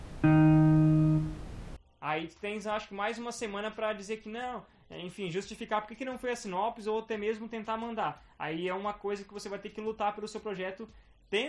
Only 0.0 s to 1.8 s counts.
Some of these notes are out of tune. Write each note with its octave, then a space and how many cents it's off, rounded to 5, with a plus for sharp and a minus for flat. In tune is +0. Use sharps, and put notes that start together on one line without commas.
D#3 +0 D#4 +0